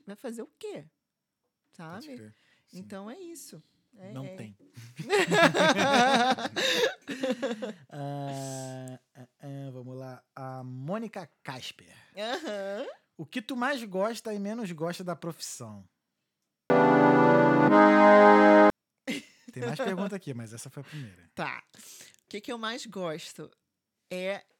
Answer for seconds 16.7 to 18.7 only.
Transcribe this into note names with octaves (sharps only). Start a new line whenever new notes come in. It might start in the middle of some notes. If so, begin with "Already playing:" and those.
Already playing: C#3 E3 G3 B3 D4
G#3 C4 D#4 G#4